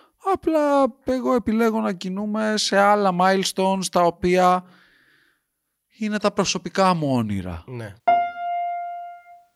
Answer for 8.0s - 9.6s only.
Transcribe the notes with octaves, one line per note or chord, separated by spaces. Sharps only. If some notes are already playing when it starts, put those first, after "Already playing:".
F5